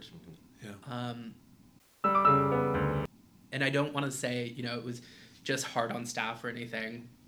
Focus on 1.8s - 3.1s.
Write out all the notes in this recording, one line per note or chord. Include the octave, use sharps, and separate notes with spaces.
G3 E6
D6
C#3 E6
B3
D2